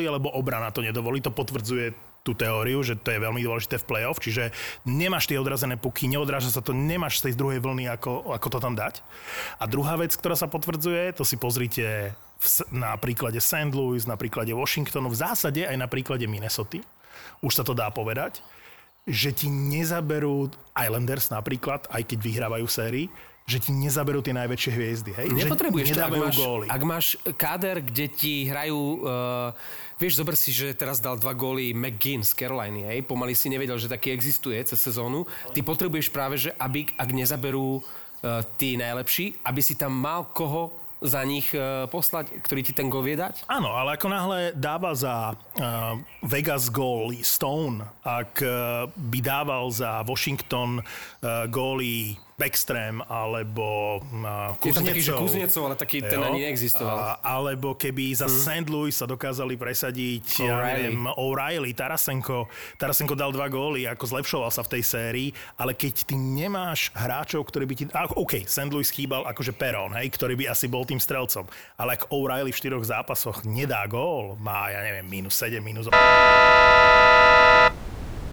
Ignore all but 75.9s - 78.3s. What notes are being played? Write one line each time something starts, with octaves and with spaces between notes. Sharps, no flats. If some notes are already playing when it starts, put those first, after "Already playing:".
B4 D#5 E5 A5 B5 F6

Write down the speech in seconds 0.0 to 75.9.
alebo obrana to nedovolí. To potvrdzuje tú teóriu, že to je veľmi dôležité v play-off, čiže nemáš tie odrazené puky, neodráža sa to, nemáš z tej druhej vlny, ako, ako to tam dať. A druhá vec, ktorá sa potvrdzuje, to si pozrite v, na príklade St. Louis, na príklade Washingtonu, v zásade aj na príklade Minnesota, už sa to dá povedať, že ti nezaberú Islanders napríklad, aj keď vyhrávajú sérii, že ti nezaberú tie najväčšie hviezdy. Hej? Nepotrebuješ to, ak máš, góly. ak máš káder, kde ti hrajú, uh, vieš, zober si, že teraz dal dva góly McGinn z Caroliny, hej, pomaly si nevedel, že taký existuje cez sezónu. Ty potrebuješ práve, že aby, ak nezaberú uh, tí najlepší, aby si tam mal koho za nich e, poslať, ktorý ti ten gol vie dať? Áno, ale ako náhle dáva za uh, Vegas góly Stone, ak uh, by dával za Washington uh, góly Backstream alebo uh, Je tam Kuznecov. taký, že Kuznecov, ale taký ten ani neexistoval. A, alebo keby za mm. St. Louis sa dokázali presadiť, ja O'Reilly. neviem, O'Reilly, Tarasenko. Tarasenko dal dva góly, ako zlepšoval sa v tej sérii, ale keď ty nemáš hráčov, ktorí by ti... A, OK, St. Louis chýbal akože Peron, hej, ktorý by asi bol tým strelcom. Ale ak O'Reilly v štyroch zápasoch nedá gól, má, ja neviem, minus 7, minus